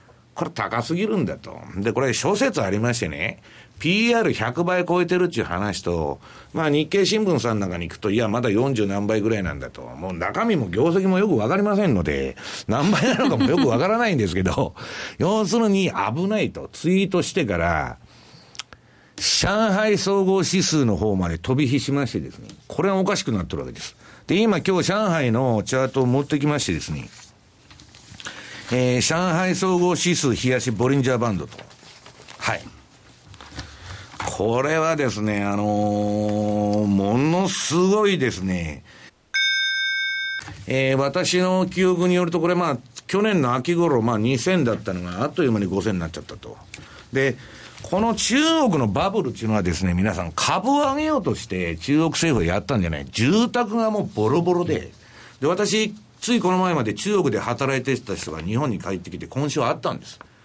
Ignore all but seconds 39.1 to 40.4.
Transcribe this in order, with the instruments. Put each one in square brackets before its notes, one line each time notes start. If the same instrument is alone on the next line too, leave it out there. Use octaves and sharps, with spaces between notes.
[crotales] G6 C#7